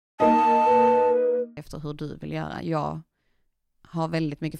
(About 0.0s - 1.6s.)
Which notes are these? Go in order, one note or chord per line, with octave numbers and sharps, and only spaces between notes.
A#3 D#4 D#5 A5
B4